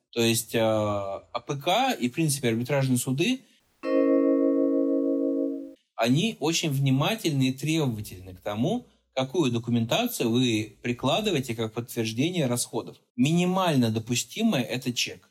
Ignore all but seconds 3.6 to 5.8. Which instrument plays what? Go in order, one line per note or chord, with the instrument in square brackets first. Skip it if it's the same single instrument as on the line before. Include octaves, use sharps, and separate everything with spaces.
[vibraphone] C#4 E4 A#4 C5 D#5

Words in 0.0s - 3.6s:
То есть э, АПК и, в принципе, арбитражные суды,